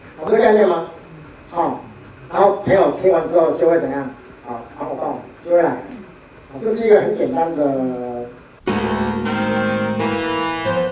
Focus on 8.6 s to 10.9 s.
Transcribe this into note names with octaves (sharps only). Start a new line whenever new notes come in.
D2 A2 G#3 A#3 F#4 B4
D#3 C4
E3 A#3
F3 B3 C5